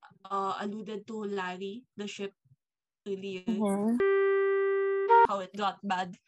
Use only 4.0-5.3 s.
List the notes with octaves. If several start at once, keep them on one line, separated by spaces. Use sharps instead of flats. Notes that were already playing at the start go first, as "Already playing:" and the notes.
Already playing: G4
G4 A#4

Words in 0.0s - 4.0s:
uh, alluded to Larry, the ship earlier, mm-hmm.